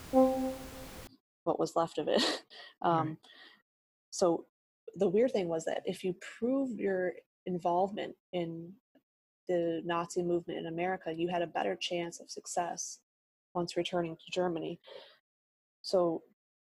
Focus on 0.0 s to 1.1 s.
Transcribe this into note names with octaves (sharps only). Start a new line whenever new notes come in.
C4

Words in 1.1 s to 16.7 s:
what was left of it. um, right. So the weird thing was that if you prove your involvement in the Nazi movement in America, you had a better chance of success once returning to Germany. So